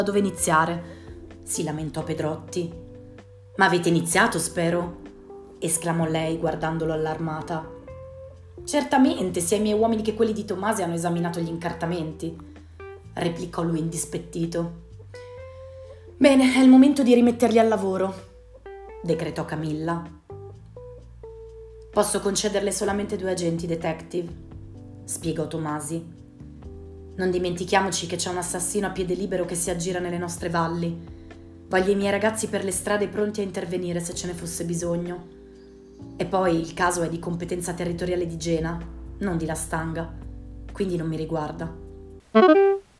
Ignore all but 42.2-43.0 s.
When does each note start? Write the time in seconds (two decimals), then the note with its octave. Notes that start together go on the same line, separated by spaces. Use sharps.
42.35 A3
42.41 F#4
42.48 D#4
42.54 G4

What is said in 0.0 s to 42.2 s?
dove iniziare, si lamentò Pedrotti. Ma avete iniziato, spero? esclamò lei guardandolo allarmata. Certamente, sia i miei uomini che quelli di Tomasi hanno esaminato gli incartamenti, replicò lui indispettito. Bene, è il momento di rimetterli al lavoro, decretò Camilla. Posso concederle solamente due agenti, detective, spiegò Tomasi. Non dimentichiamoci che c'è un assassino a piede libero che si aggira nelle nostre valli. Voglio i miei ragazzi per le strade pronti a intervenire se ce ne fosse bisogno. E poi il caso è di competenza territoriale di Gena, non di La Stanga, quindi non mi riguarda.